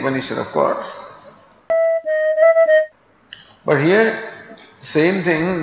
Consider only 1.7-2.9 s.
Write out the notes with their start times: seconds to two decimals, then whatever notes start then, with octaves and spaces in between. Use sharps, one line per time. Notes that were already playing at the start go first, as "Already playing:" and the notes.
Already playing: E5
2.05 D#5
2.36 D#5
2.42 E5
2.55 E5
2.67 D#5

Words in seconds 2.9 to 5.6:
But here, same thing